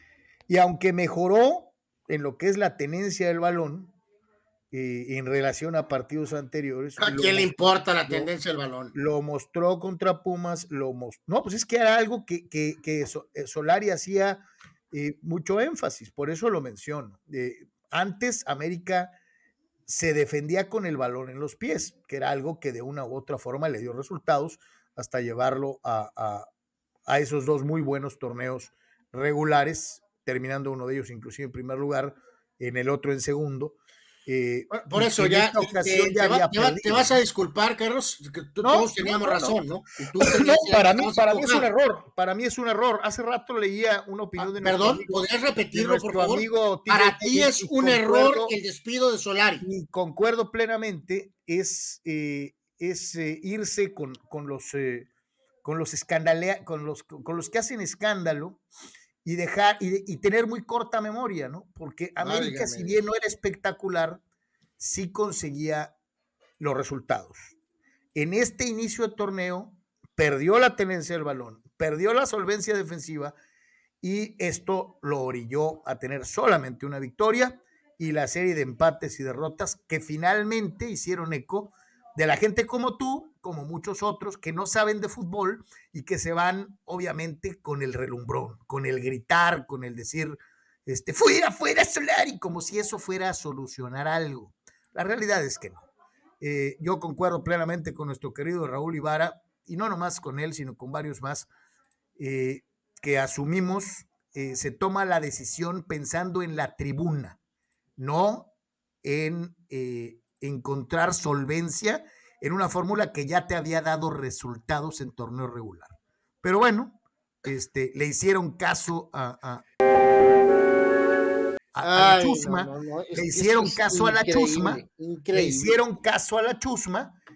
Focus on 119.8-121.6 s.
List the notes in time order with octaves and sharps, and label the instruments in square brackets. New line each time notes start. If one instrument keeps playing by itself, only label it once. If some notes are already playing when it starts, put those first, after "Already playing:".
Already playing: [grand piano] G4 [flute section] C5 D#5 G5
[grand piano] G4
G4
[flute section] C#4 F#4 A4 C#5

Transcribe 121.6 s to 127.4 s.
la chusma, le hicieron caso a la chusma, le hicieron caso a la chusma.